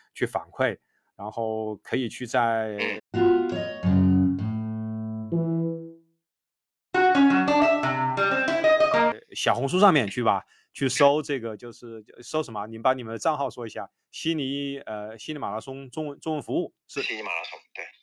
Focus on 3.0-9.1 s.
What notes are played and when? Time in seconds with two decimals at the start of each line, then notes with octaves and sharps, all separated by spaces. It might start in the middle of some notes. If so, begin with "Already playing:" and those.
3.14 B3 F4 F#4
3.52 C#5 D#5
3.83 F#2 C#3
4.39 A2
5.32 E3
6.94 F#4
7.15 C#4
7.30 F#3
7.48 D4
7.62 E5
7.83 C3
8.17 G3
8.31 C4
8.48 E4
8.64 D#5
8.80 D#5
8.94 A#3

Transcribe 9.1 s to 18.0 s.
小红书上面去吧，去搜这个就是搜什么？你们把你们的账号说一下，悉尼呃悉尼马拉松中文中文服务是悉尼马拉松对